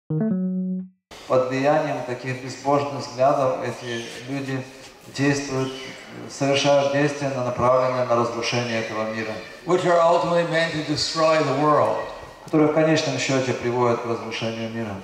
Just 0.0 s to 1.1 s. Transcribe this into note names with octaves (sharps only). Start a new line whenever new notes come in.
D#3
A3
F#3